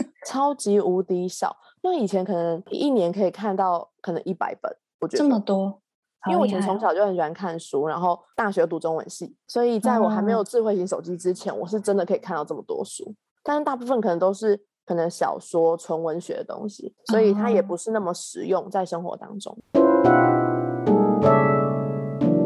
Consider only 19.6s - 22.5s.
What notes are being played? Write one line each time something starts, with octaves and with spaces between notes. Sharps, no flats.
C#4 E4 F4 B4 C5
B2 D#4 F4 G4 E5 F#5
G3 G#3 A#3 D#4 G#4 A4
C#3 A4 C#5 D5 E5
E3 F#3 A#3 D4